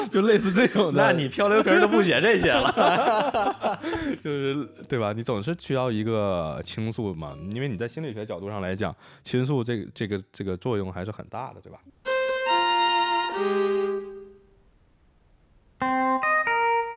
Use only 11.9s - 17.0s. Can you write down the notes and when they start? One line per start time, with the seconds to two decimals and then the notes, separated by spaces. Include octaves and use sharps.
12.06 C5
12.47 F4 A#5
13.33 G#3 G4
15.82 C4
16.23 D#5
16.47 A#4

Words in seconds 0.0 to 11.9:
就类似这种的。那你漂流瓶都不写这些了，就是对吧？你总是需要一个倾诉嘛，因为你在心理学角度上来讲，倾诉这个这个这个作用还是很大的，对吧？